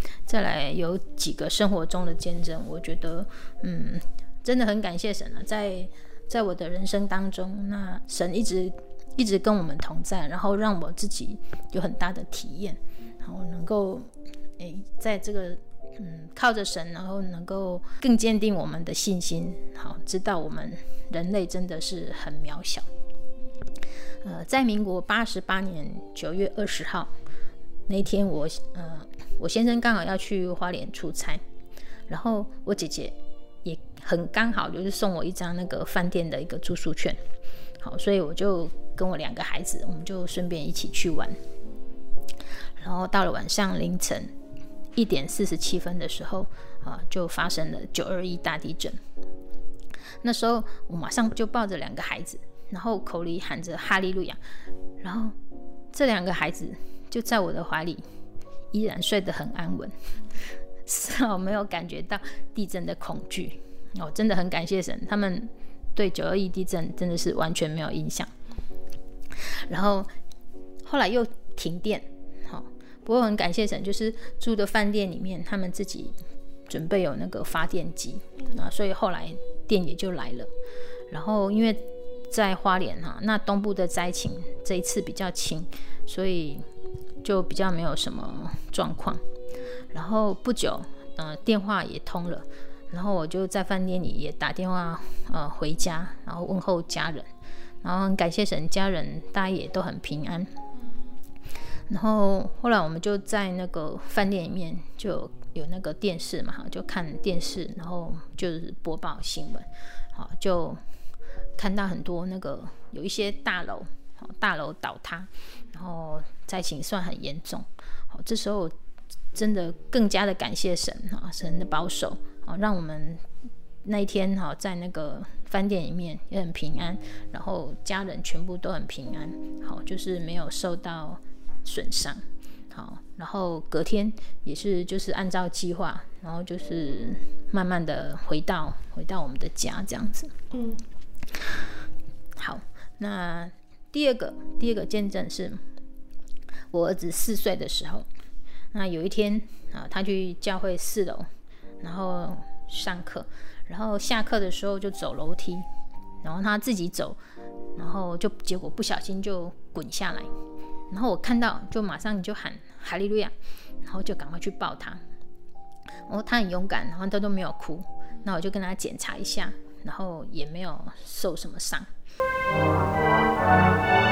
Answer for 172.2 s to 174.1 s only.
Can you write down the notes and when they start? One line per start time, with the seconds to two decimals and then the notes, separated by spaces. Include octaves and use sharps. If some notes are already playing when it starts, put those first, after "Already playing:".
Already playing: C5
172.46 F#2 D#3 G3
172.90 D#2 D#3 A3 G5 B5
173.35 F#2 D#3 F#3 A3 F#5 A5
173.79 A2 G3 F#5 A5